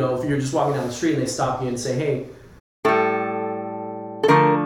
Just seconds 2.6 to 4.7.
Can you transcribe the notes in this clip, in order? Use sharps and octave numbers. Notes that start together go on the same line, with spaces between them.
A2 G3 A4
A4
D3 F3 A3 A#4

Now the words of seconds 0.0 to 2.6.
know if you're just walking down the street and they stop you and say, hey,